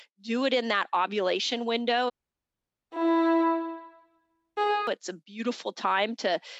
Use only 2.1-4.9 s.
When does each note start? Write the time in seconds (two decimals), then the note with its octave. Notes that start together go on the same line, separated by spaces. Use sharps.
2.93 E4
4.57 G#4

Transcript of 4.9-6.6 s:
It's a beautiful time to